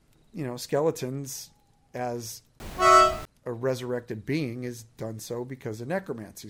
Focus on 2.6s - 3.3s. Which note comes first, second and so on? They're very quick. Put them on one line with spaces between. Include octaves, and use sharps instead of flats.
F#4 E5 D#5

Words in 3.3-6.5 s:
a resurrected being is done so because of necromancy.